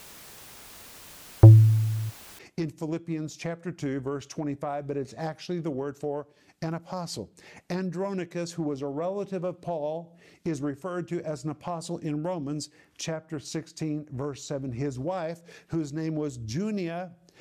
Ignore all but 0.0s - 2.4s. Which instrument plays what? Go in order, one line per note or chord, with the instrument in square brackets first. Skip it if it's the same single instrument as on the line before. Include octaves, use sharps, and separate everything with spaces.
[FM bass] A2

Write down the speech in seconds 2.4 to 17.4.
in Philippians chapter 2, verse 25, but it's actually the word for an apostle. Andronicus, who was a relative of Paul, is referred to as an apostle in Romans chapter 16, verse 7. His wife, whose name was Junia,